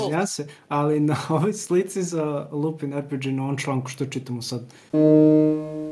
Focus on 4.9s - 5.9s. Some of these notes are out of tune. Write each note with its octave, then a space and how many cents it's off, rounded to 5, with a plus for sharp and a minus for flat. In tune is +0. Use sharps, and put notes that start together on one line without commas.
D#3 -20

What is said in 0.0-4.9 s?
Izvinjam se, ali na ovoj slici za Lupin RPG na ovom članku što čitamo sad,